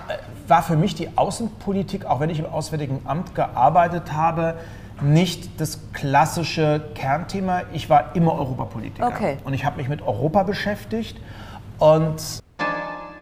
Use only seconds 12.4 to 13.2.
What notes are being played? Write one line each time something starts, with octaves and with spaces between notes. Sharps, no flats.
F3 D4 D#4 G#5 A5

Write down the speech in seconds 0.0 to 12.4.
war für mich die Außenpolitik, auch wenn ich im Auswärtigen Amt gearbeitet habe, nicht das klassische Kernthema. Ich war immer Europapolitiker. Okay. Und ich habe mich mit Europa beschäftigt und